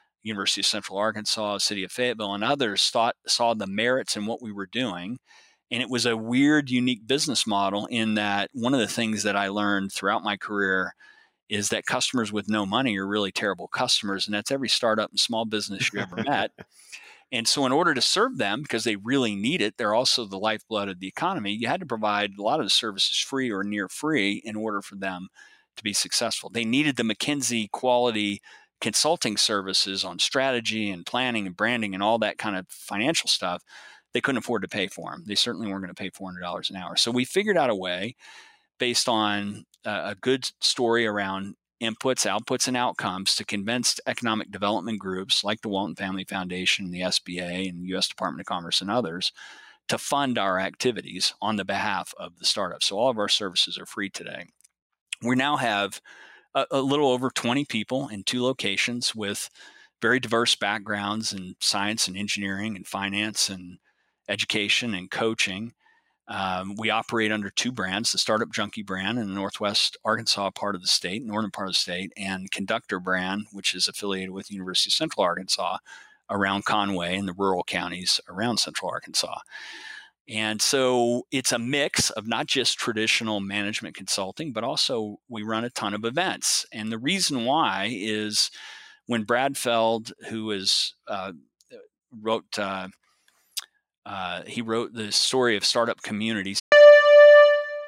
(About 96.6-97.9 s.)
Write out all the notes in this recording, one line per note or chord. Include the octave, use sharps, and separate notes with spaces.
D5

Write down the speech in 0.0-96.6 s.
University of Central Arkansas, City of Fayetteville, and others thought saw the merits in what we were doing and it was a weird, unique business model in that one of the things that I learned throughout my career is that customers with no money are really terrible customers. And that's every startup and small business you ever met. And so, in order to serve them, because they really need it, they're also the lifeblood of the economy, you had to provide a lot of the services free or near free in order for them to be successful. They needed the McKinsey quality consulting services on strategy and planning and branding and all that kind of financial stuff they couldn't afford to pay for them. They certainly weren't going to pay $400 an hour. So we figured out a way based on a good story around inputs, outputs, and outcomes to convince economic development groups like the Walton Family Foundation, the SBA, and the U.S. Department of Commerce and others to fund our activities on the behalf of the startup. So all of our services are free today. We now have a, a little over 20 people in two locations with very diverse backgrounds in science and engineering and finance and education and coaching. Um, we operate under two brands the Startup Junkie brand in the Northwest Arkansas part of the state, northern part of the state, and Conductor brand, which is affiliated with University of Central Arkansas around Conway and the rural counties around Central Arkansas. And so it's a mix of not just traditional management consulting, but also we run a ton of events. And the reason why is when Brad Feld, who is uh, wrote uh, uh, he wrote the story of startup communities.